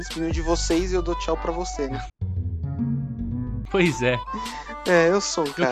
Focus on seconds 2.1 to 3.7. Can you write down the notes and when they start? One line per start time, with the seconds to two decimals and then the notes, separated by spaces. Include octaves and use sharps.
2.21 F#2
2.36 E2
2.63 C#3
2.79 A#3
3.01 B1
3.19 F#1
3.31 B2
3.47 G#1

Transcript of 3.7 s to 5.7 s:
Pois é. É, eu sou um Meu cara.